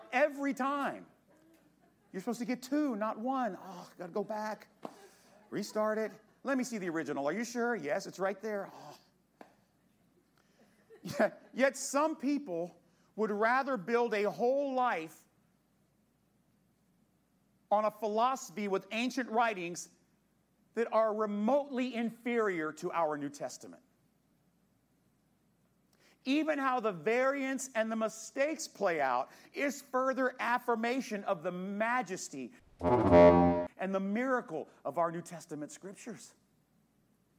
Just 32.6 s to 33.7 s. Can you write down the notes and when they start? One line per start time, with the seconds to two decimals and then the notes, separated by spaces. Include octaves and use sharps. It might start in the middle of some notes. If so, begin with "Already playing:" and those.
32.82 F2
32.89 B2
32.96 A2
33.03 G2
33.10 F2